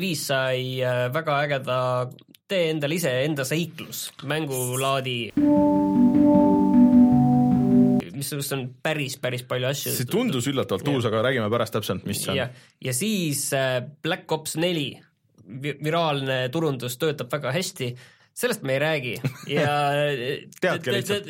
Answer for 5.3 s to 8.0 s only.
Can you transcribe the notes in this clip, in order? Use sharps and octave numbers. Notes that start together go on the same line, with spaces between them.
D4
G3
G3
B3
D4
G3
G3
B3
B3
C#3
C#3
G3
B3